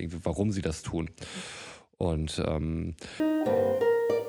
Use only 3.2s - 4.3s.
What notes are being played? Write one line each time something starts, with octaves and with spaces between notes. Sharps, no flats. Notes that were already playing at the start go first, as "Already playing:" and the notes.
Already playing: D#4
G2 D3 G3 A#3 C4
A#4
D5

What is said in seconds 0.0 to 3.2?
irgendwie, warum sie das tun. Und ähm,